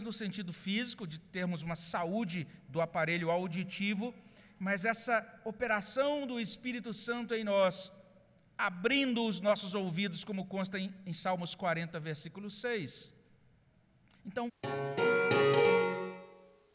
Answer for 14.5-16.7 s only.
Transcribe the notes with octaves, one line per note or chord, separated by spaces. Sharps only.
C#3
F#3 B3 A#4
C#3 G#4
A#4
F#3